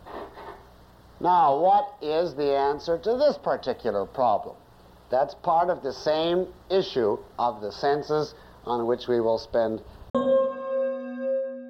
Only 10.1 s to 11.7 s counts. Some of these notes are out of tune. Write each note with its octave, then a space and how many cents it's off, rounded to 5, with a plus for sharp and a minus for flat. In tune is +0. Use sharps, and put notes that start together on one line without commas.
B3 +0 C5 +35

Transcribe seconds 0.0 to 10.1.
Now, what is the answer to this particular problem? That's part of the same issue of the senses on which we will spend